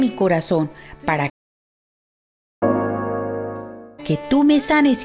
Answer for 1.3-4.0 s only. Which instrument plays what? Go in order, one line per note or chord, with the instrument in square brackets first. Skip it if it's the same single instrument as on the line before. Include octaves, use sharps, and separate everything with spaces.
[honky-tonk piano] G#1 A#3 D#4 C#5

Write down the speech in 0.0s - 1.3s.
mi corazón para